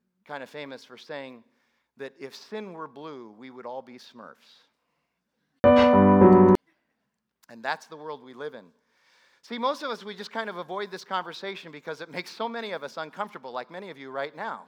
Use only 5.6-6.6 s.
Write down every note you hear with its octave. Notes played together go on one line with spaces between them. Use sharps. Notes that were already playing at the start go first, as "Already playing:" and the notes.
B3 D5
G2
F#3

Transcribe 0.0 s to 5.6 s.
kind of famous for saying that if sin were blue, we would all be smurfs.